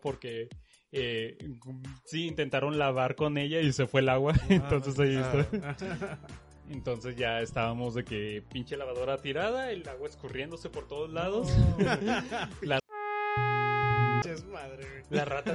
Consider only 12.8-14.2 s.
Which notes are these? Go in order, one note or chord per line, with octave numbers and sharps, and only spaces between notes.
G#4
B2
B2
A#2
B2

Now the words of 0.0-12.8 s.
porque eh, sí intentaron lavar con ella y se fue el agua. Entonces ahí está. Entonces ya estábamos de que pinche lavadora tirada, el agua escurriéndose por todos lados. La,